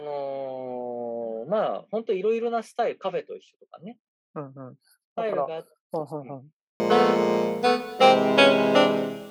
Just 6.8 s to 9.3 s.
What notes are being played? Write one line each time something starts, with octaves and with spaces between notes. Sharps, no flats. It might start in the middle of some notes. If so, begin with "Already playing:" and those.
Already playing: A#2 F3 G#3
A3 B3
A3 B3
C3 E3 G#3 A#3 C4
B3 C#4
C4 D4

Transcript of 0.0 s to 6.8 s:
あのーまあ、本当いろいろなスタイル、カフェと一緒とかね、うんうん。スタイルだがあって、うんうんうん。